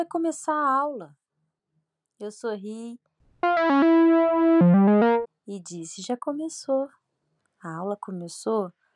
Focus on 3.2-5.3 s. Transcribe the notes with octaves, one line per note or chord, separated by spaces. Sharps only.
F4
E4
C#4
E4
F3
G3
G#3
A#3